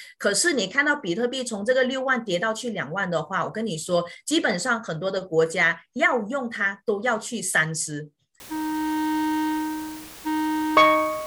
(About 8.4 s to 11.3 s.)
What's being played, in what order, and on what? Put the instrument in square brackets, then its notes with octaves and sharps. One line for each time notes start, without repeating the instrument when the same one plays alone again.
[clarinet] D#4
D#4
[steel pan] D#5 C#6 D#6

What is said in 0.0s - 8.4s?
可是你看到比特币从这个六万跌到去两万的话，我跟你说，基本上很多的国家要用它都要去三思。